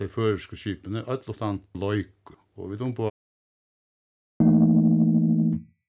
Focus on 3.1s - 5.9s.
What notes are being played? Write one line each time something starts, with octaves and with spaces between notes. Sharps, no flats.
E3 A3 A#3 D#4